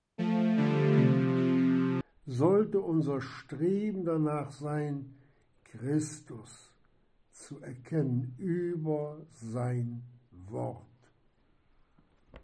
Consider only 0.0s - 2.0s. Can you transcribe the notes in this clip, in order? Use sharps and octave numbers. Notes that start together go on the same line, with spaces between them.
F3 A3
D3 G3
C3 F3
C3 F3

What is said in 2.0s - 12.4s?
sollte unser Streben danach sein, Christus zu erkennen über sein Wort.